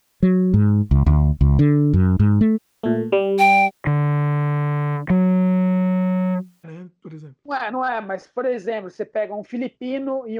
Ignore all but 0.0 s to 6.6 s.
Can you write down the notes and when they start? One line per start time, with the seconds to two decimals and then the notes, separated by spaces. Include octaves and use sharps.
0.23 F#3
0.54 G#2
0.91 C#2
1.06 D2
1.41 C#2
1.59 D3
1.93 F#2
2.20 G#2
2.41 A3
2.83 A#2 A3
3.12 G3
3.39 G5
3.87 D3
5.10 F#3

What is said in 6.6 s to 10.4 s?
né? Por exemplo. Não é, não é. Mas, por exemplo, você pega um filipino e